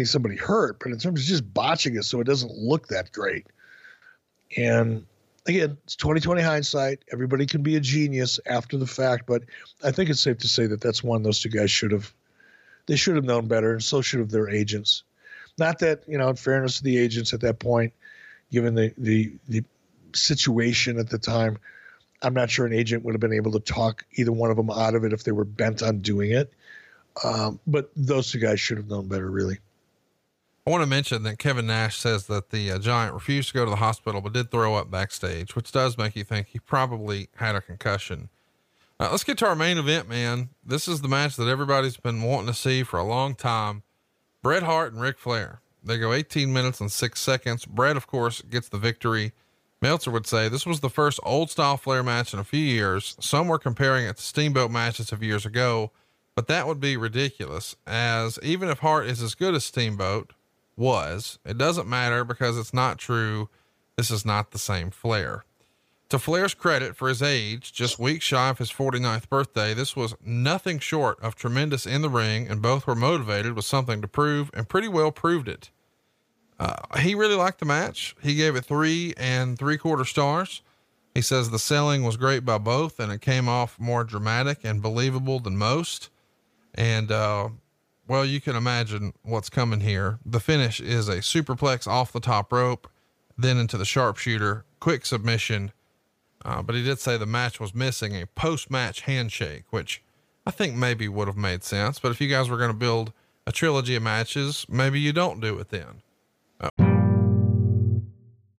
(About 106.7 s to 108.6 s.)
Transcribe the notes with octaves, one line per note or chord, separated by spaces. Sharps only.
G2 A#2 F3 G3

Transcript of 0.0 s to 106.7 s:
somebody hurt, but in terms of just botching it so it doesn't look that great. And again, it's 2020 hindsight. Everybody can be a genius after the fact, but I think it's safe to say that that's one those two guys should have they should have known better, and so should have their agents. Not that, you know, in fairness to the agents at that point, given the, the, the situation at the time. I'm not sure an agent would have been able to talk either one of them out of it if they were bent on doing it. Um, but those two guys should have known better, really. I want to mention that Kevin Nash says that the uh, Giant refused to go to the hospital, but did throw up backstage, which does make you think he probably had a concussion. Uh, let's get to our main event, man. This is the match that everybody's been wanting to see for a long time Bret Hart and Ric Flair. They go 18 minutes and six seconds. Bret, of course, gets the victory. Meltzer would say this was the first old style Flair match in a few years. Some were comparing it to Steamboat matches of years ago, but that would be ridiculous, as even if Hart is as good as Steamboat was, it doesn't matter because it's not true. This is not the same Flair. To Flair's credit for his age, just weeks shy of his 49th birthday, this was nothing short of tremendous in the ring, and both were motivated with something to prove and pretty well proved it. Uh, he really liked the match. He gave it three and three quarter stars. He says the selling was great by both and it came off more dramatic and believable than most. And, uh, well, you can imagine what's coming here. The finish is a superplex off the top rope, then into the sharpshooter, quick submission, uh, but he did say the match was missing a post match handshake, which I think maybe would have made sense. But if you guys were going to build a trilogy of matches, maybe you don't do it then. Uh,